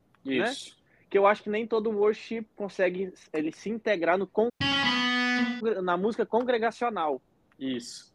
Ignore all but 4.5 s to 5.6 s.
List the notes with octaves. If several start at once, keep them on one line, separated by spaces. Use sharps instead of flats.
C#4
C#4
B3